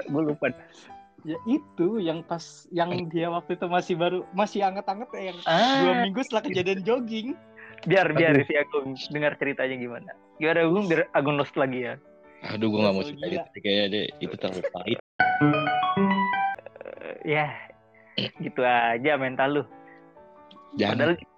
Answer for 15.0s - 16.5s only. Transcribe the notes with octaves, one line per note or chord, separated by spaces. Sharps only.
F#5
D3
D#5
F#5
C#6
G3
B5
G5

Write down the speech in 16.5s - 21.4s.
Eh, ya gitu aja mental lu Jangan padahal